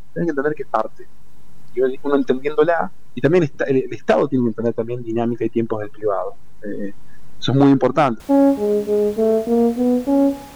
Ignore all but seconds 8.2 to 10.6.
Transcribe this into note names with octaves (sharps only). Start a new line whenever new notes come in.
C#4
G#3
G#3
A3
A#3
B3
C#4